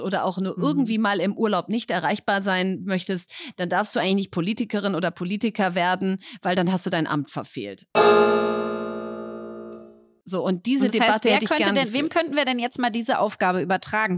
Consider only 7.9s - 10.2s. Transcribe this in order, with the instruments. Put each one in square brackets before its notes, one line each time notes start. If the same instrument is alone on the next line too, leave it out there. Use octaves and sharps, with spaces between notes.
[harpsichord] A#1 F3 A3 F4 G#4